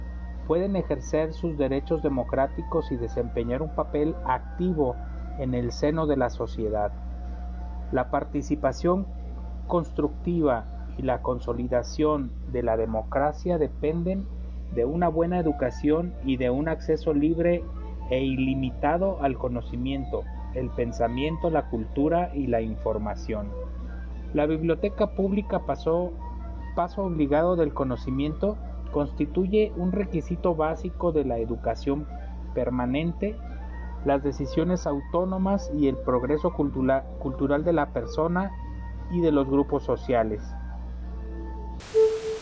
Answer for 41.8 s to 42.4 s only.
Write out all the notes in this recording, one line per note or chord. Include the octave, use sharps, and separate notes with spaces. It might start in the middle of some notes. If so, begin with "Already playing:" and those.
A4